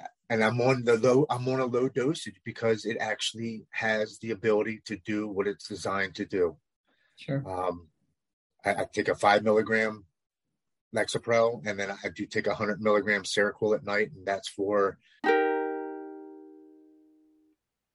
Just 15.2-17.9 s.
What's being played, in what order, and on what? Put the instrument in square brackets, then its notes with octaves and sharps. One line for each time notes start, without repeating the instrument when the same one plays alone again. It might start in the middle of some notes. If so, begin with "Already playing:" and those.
[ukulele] D#4 G4 A#4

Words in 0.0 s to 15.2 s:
and I'm on the low I'm on a low dosage because it actually has the ability to do what it's designed to do. Sure. Um, I, I, take a five milligram Lexapro, and then I do take a hundred milligram Seroquel at night, and that's for